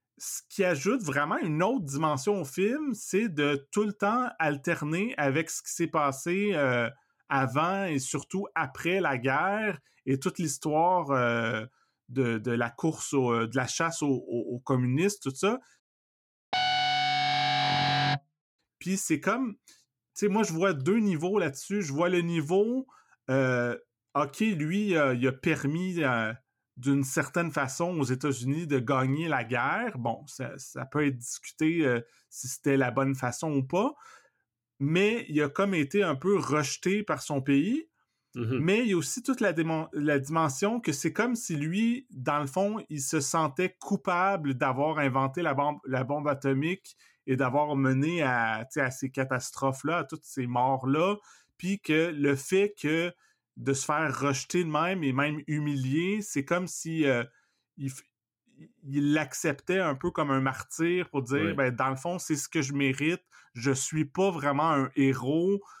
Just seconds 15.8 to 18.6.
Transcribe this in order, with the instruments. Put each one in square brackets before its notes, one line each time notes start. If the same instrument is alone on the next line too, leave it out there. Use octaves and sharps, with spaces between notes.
[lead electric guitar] C#3 F#5